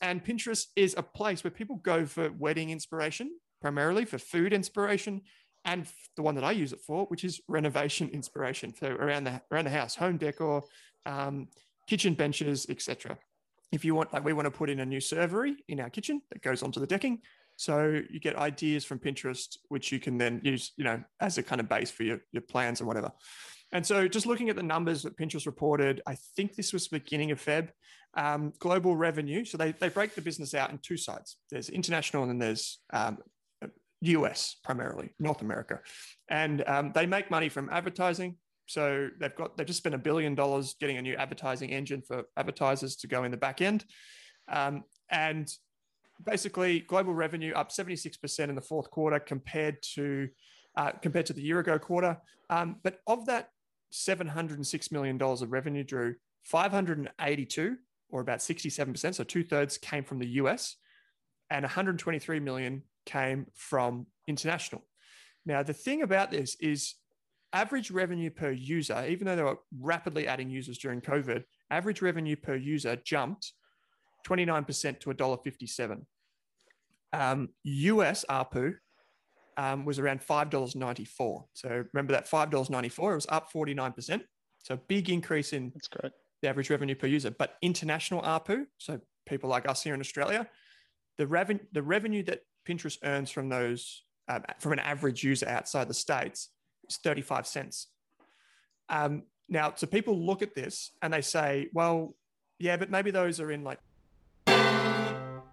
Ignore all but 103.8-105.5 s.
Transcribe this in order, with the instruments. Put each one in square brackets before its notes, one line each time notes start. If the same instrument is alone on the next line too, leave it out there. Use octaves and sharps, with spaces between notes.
[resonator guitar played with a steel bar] C3 C4 G4 [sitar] G#3 A3 B4